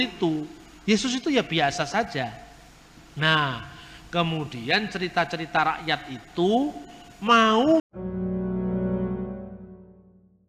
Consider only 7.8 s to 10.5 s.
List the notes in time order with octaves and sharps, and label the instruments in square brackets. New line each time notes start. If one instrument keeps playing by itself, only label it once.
[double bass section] B1 G2 F#3 G3 A3